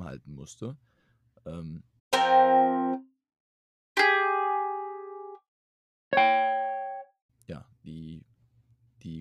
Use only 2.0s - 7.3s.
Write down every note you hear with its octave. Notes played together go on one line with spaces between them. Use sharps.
F3 C4 A#4 G5
G4 G#4
C#5 G5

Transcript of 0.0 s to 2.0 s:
halten musste, ähm,